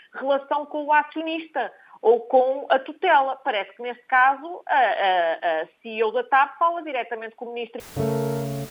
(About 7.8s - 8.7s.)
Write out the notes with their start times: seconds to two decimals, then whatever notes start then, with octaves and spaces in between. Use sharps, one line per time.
7.96 C#3 A3 A4 A#4